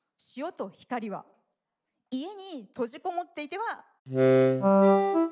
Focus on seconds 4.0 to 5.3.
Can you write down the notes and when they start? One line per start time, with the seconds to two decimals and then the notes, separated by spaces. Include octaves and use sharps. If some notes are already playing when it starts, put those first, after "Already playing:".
4.09 C3
4.63 G3
4.77 G4
5.14 E4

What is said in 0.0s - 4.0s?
塩と光は家に閉じこもっていては